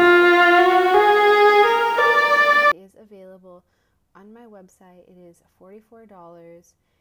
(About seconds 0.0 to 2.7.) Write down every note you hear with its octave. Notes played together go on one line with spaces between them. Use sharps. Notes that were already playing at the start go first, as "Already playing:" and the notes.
Already playing: F4
F#4
G#4
A#4
D5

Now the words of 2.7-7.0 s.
is available on my website. It is $44